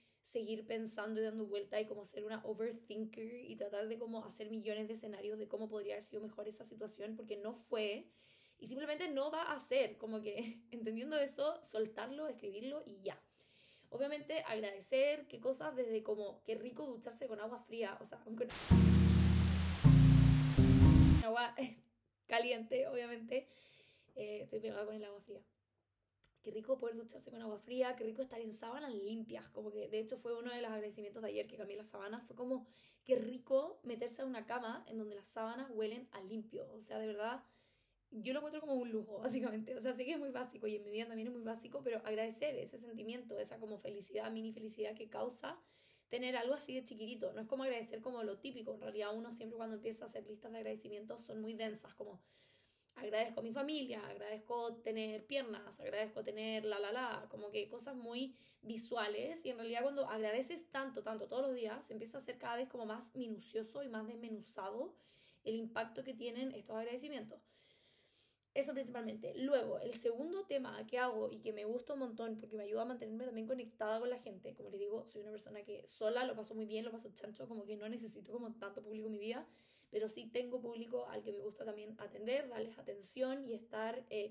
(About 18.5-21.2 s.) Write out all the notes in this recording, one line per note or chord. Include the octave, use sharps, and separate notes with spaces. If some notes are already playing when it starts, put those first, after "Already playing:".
E2 A#2 D#3 F#3
A#1 D3 C4
E1 F#2 C3
G1 D2 D#3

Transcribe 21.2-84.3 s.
agua caliente, obviamente. Eh, estoy pegada con el agua fría. Qué rico poder ducharse con agua fría, qué rico estar en sábanas limpias, como que de hecho fue uno de los agradecimientos de ayer que cambié las sábanas, fue como qué rico meterse a una cama en donde las sábanas huelen a limpio, o sea, de verdad, yo lo encuentro como un lujo, básicamente. O sea, sé que es muy básico y en mi vida también es muy básico, pero agradecer ese sentimiento, esa como felicidad, mini felicidad que causa tener algo así de chiquitito. No es como agradecer como lo típico. En realidad uno siempre cuando empieza a hacer listas de agradecimientos son muy densas, como agradezco a mi familia, agradezco tener piernas, agradezco tener la la la, como que cosas muy visuales y en realidad cuando agradeces tanto, tanto todos los días, empieza a ser cada vez como más minucioso y más desmenuzado el impacto que tienen estos agradecimientos. Eso principalmente. Luego, el segundo tema que hago y que me gusta un montón porque me ayuda a mantenerme también conectada con la gente, como les digo, soy una persona que sola lo paso muy bien, lo paso chancho, como que no necesito como tanto público en mi vida, pero sí tengo público al que me gusta también atender, darles atención y estar eh,